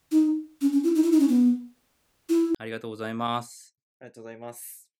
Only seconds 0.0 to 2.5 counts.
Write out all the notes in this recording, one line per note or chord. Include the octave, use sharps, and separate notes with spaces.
D#4
C#4
C#4
E4
D#4
E4
D#4
C#4
B3
E4